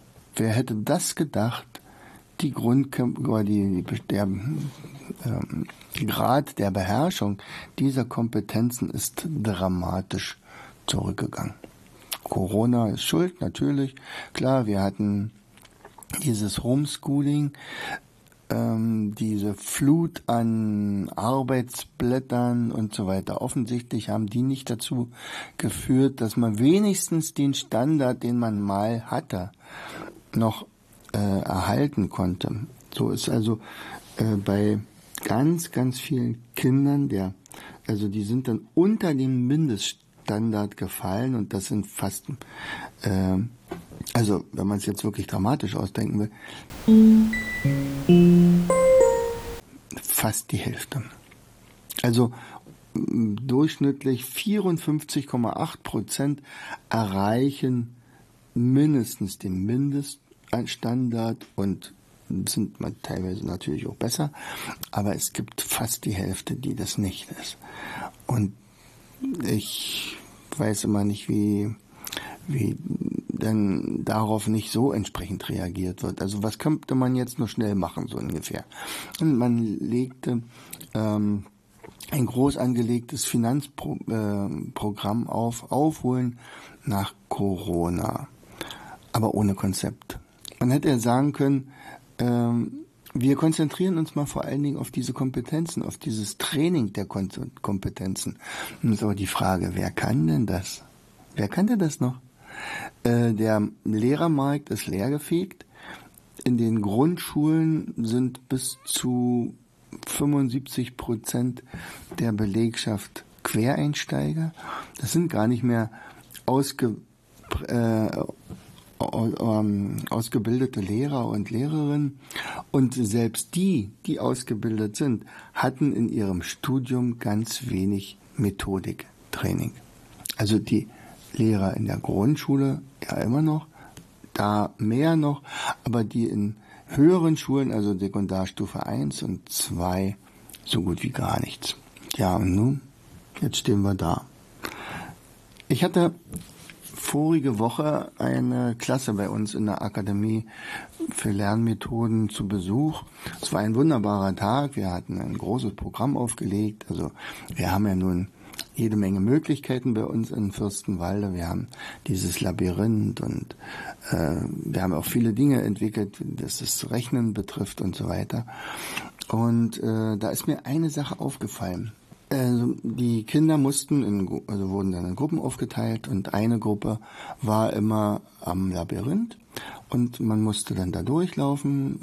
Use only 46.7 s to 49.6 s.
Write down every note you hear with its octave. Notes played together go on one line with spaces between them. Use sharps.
A3
B6
C#3
F3
C5
A#4